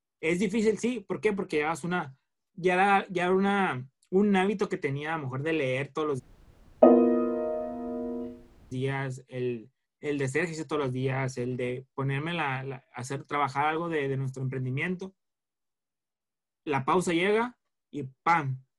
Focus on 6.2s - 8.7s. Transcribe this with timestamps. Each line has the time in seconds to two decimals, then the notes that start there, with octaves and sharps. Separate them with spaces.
6.82 B3 E4 F4 A#4 D#5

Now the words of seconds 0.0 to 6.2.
Es difícil, sí. ¿Por qué? Porque llevas una, ya era, ya una, un hábito que tenía a lo mejor de leer todos los